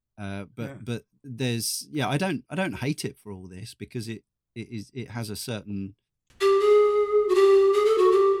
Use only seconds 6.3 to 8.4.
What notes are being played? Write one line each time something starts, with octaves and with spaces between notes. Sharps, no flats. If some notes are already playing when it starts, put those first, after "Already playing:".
G4
G#4
F#4
G4
G#4
A4
F#4
G4